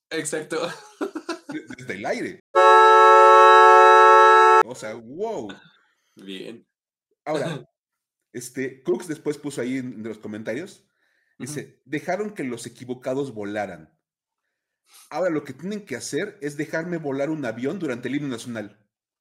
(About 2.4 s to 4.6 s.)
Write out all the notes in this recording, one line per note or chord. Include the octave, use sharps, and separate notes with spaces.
F#4 A4 C#5